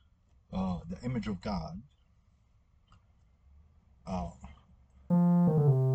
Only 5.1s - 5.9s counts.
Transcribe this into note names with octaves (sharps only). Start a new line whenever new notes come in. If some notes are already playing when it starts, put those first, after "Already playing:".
Already playing: F3
D#3
D3
C3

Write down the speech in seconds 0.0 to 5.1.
uh, the image of God, uh,